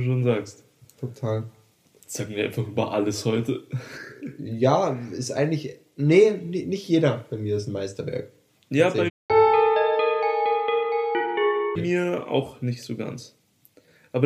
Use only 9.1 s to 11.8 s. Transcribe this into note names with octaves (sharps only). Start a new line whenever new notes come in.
A4 G#5
A#4
D#5
A#4
G#5
A#4
A#4
G#5
F4
G#4